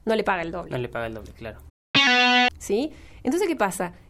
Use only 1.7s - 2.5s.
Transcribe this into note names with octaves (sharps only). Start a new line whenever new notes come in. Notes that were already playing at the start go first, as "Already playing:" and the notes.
C#4
B3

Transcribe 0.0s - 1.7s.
No le paga el doble. No le paga el doble, claro.